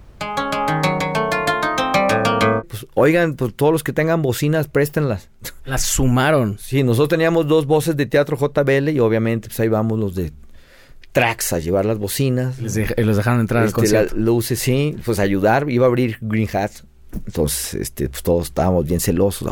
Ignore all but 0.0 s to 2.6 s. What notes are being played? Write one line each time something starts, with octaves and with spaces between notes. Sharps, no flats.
G#3
C#4
G#3
D#3
F#3
F#3
A3
F4
F4
D#4
C4
G3
A2
A#3
A2